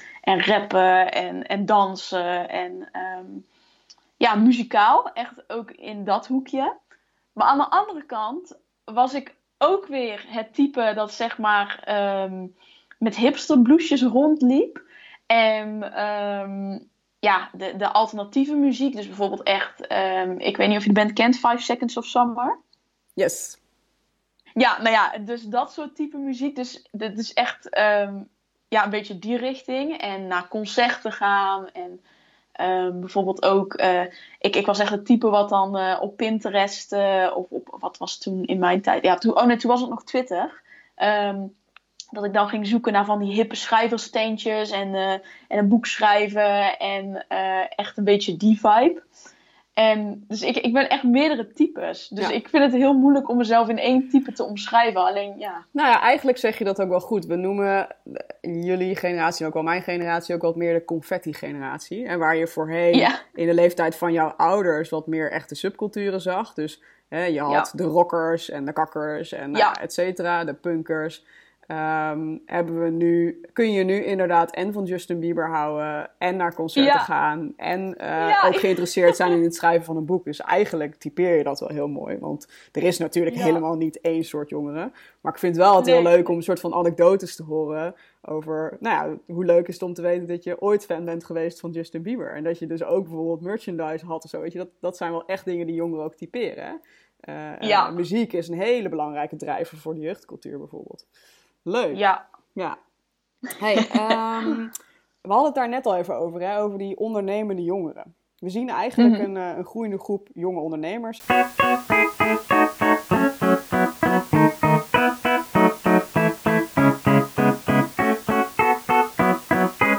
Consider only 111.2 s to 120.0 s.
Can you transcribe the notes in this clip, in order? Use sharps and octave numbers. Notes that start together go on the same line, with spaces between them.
B3 F#4 C#5
B3 F#4 C#5
A3 E4 G#4
A3 E4 G#4
A3 D#4 F#4 C#5
A3 D#4 F#4 C#5
F#3 A3 C#4
F#3 A3 C#4
F#3 B3 E4
F#3 B3 E4
D#3 A3 D#4
D#3 A3 D#4
B3 E4 B4
B3 E4 B4
F#3 A3 D#4
F#3 A3 D#4
E3 A3 E4
E3 A3 E4
C#3 G#3 C#4 E4
C#3 G#3 C#4 E4
C#3 G#3 B3 E4
C#3 G#3 B3 E4
A3 C#4 F#4
A3 C#4 F#4
B3 F#4 A4
B3 F#4 A4
F#3 B3 E4
F#3 B3 E4
G#3 C#4 G#4 B4